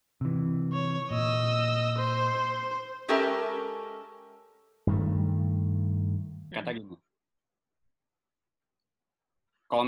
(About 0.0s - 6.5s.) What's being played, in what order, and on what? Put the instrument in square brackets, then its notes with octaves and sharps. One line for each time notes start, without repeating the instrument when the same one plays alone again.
[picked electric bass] C3 E3
[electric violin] C#5
[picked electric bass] A#2 [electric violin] D#5 E6
[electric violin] C5
[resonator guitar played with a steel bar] G#3 C#4 G4 A4 A#4 E5
[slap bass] G2 D#3 A3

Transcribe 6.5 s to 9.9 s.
kata hmm. gini. Kalau